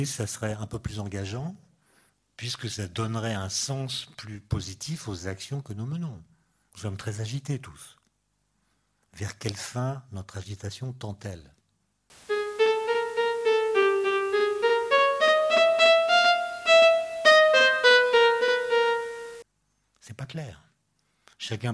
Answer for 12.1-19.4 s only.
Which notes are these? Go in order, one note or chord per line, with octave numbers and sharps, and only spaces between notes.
G#4
A4
A#4
A#4
A4
G4
G4
G#4
A#4
C#5
D#5
E5
E5
F5
E5
D#5
C5
B4
A#4
B4
A#4